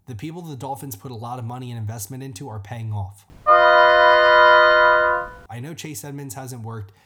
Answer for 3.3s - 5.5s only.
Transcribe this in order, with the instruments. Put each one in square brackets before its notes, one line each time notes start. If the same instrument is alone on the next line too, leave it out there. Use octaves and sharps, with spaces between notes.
[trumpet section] F4 B4 D#5 F5 B5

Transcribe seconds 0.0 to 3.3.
The people the Dolphins put a lot of money and investment into are paying off.